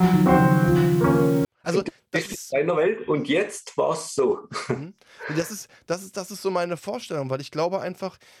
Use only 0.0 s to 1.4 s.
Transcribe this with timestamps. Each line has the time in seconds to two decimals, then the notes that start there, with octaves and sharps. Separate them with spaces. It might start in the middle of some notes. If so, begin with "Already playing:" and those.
Already playing: F3 F#3
0.14 D#3
0.26 C4 F#4 C5
0.38 C#3
0.63 F3
1.01 A#3 C#4